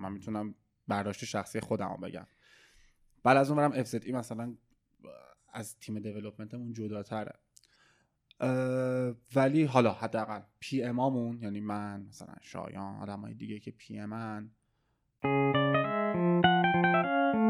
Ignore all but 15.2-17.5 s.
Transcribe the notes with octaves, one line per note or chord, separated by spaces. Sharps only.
C#3 G#4
C#3 D5
D#5
G#3 E5
F3
F3 F#5
G5
F3
G5
E5
C#4 F5
A3